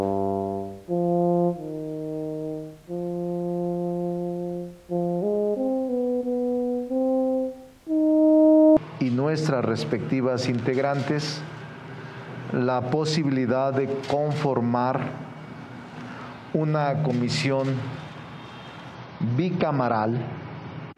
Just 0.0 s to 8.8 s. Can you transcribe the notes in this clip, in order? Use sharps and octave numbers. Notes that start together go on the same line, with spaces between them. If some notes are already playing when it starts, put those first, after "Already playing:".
Already playing: G2
F3
D#3
F3
F3
G#3
C4
B3
B3
C4
D#4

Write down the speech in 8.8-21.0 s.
y nuestras respectivas integrantes la posibilidad de conformar una comisión bicamaral